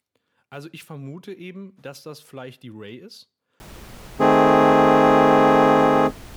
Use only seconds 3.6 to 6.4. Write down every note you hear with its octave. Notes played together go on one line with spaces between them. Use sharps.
D#3 A3 C4 G#4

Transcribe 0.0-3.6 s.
Also ich vermute eben, dass das vielleicht die Ray ist.